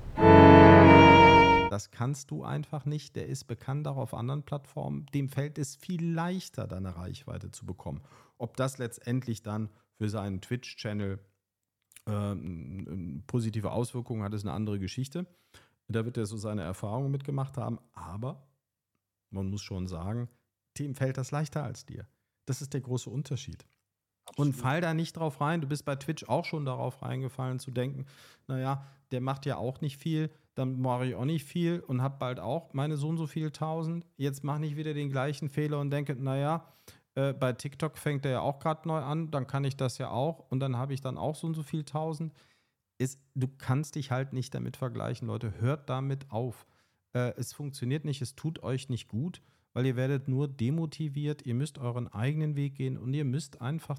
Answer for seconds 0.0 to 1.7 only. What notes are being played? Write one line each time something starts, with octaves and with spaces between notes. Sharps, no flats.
F#2 C#3 E3 G#3 A4
A#4